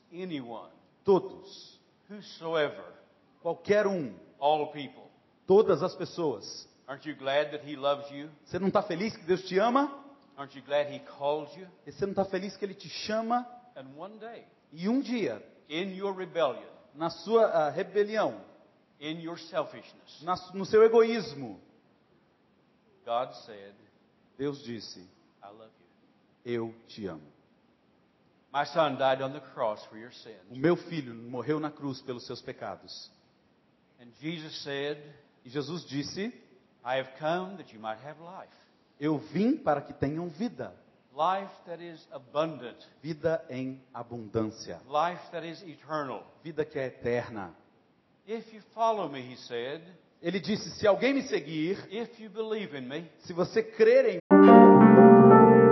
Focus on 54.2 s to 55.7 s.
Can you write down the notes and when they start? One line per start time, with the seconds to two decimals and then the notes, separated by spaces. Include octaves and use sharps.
54.31 G3 D4
54.48 A#3
54.54 G3
54.64 A#3
54.75 C3
54.81 A3
54.97 G3 A#3
55.20 C3
55.31 A4
55.41 C3